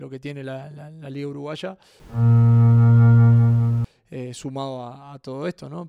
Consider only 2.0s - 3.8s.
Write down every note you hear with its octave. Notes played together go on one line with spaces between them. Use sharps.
A#2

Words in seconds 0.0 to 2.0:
lo que tiene la, liga uruguaya